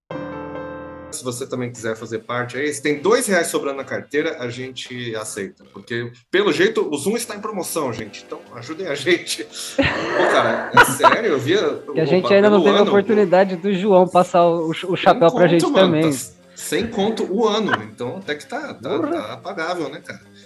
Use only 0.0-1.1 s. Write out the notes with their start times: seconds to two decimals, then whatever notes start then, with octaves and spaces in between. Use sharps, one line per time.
0.10 E1 E2 D3 G3 D4 C5
0.32 A4
0.55 C5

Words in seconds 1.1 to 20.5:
Se você também quiser fazer parte aí, se tem dois reais sobrando na carteira, a gente aceita. Porque, pelo jeito, o Zoom está em promoção, gente. Então, ajudem a gente. Pô, cara, é sério, eu via. Que a gente ainda não teve a oportunidade do João passar o, o chapéu sem pra gente mano, também. tá sem conto o ano, então até que tá, tá, tá pagável, né, cara?